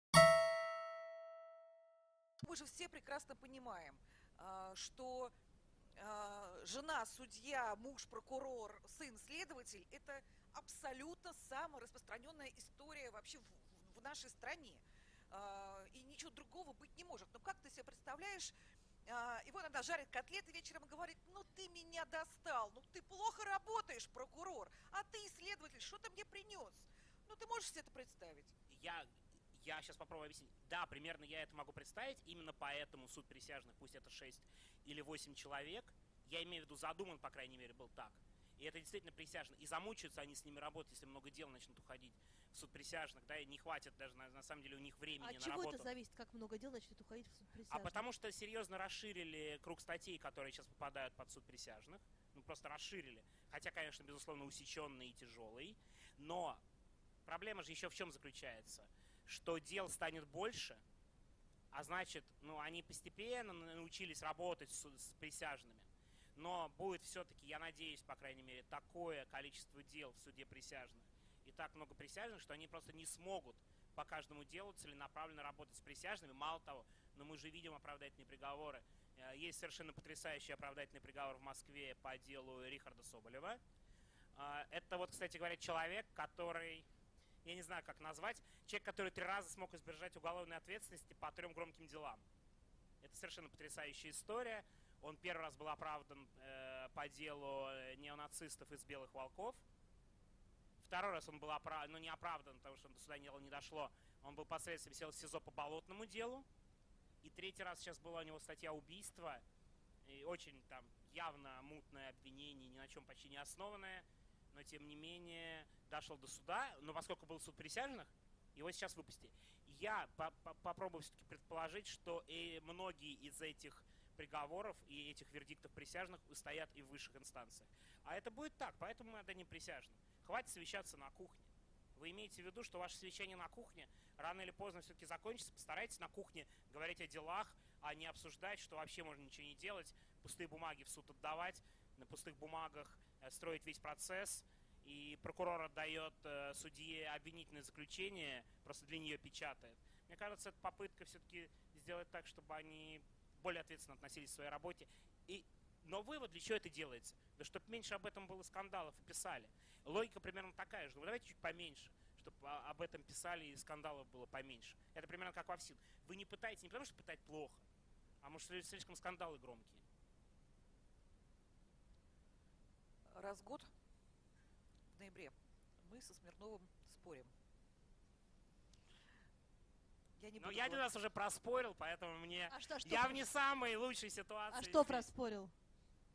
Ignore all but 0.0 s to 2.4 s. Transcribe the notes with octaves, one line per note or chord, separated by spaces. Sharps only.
E5 A#5 C#6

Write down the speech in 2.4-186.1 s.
мы же все прекрасно понимаем, э, что э, жена, судья, муж, прокурор, сын, следователь– это абсолютно самая распространенная история вообще в, в- нашей стране. А, и ничего другого быть не может. Но как ты себе представляешь, и вот она жарит котлеты вечером и говорит, ну ты меня достал, ну ты плохо работаешь, прокурор, а ты исследователь, что ты мне принес? Ну ты можешь себе это представить? Я, я сейчас попробую объяснить. Да, примерно я это могу представить. Именно поэтому суд присяжных, пусть это 6 или 8 человек, я имею в виду задуман, по крайней мере, был так. И это действительно присяжные. И замучаются они с ними работать, если много дел начнут уходить в суд присяжных, да, и не хватит даже, на, на самом деле, у них времени А на чего работу. это зависит, как много дел начнет уходить в суд А присяжных? потому что серьезно расширили круг статей, которые сейчас попадают под суд присяжных. Ну, просто расширили. Хотя, конечно, безусловно, усеченный и тяжелый. Но проблема же еще в чем заключается? Что дел станет больше, а значит, ну, они постепенно научились работать с, с присяжными. Но будет все-таки, я надеюсь, по крайней мере, такое количество дел в суде присяжных и так много присяжных, что они просто не смогут по каждому делу целенаправленно работать с присяжными. Мало того, но мы же видим оправдательные приговоры. Э, Есть совершенно потрясающий оправдательный приговор в Москве по делу Рихарда Соболева. А, Это вот, кстати говоря, человек, который, я не знаю, как назвать, человек, который три раза смог избежать уголовной ответственности по трем громким делам. Это совершенно потрясающая история. Он первый раз был оправдан э, по делу э, неонацистов из «Белых волков». Второй раз он был оправдан, ну не оправдан, потому что до суда дело не дошло. Он был последствием сел в СИЗО по болотному делу. И третий раз сейчас была у него статья убийства. И очень там явно мутное обвинение, ни на чем почти не основанное. Но тем не менее дошел до суда. Но поскольку был суд присяжных, Его сейчас выпустили. Я по -по попробую все-таки предположить, что и многие из этих приговоров и этих вердиктов присяжных стоят и в высших инстанциях. А это будет так, поэтому мы отдадим присяжным. Хватит совещаться на кухне. Вы имеете в виду, что ваше совещание на кухне рано или поздно все-таки закончится. Постарайтесь на кухне говорить о делах, а не обсуждать, что вообще можно ничего не делать, пустые бумаги в суд отдавать, на пустых бумагах э, строить весь процесс, и прокурор отдает э, судье обвинительное заключение, просто для нее печатает. Мне кажется, это попытка все-таки сделать так, чтобы они более ответственно относились к своей работе. И, но вывод, для чего это делается? Да чтобы меньше об этом было скандалов и писали. Логика примерно такая же. Ну, давайте чуть поменьше чтобы об этом писали и скандалов было поменьше. Это примерно как во ВСИН. Вы не пытаете не потому, что пытать плохо, а может слишком скандалы громкие. Раз в год, в ноябре, мы со Смирновым спорим. Я не Но я один раз уже проспорил, поэтому мне... А что, что я в не самой лучшей ситуации. А что проспорил?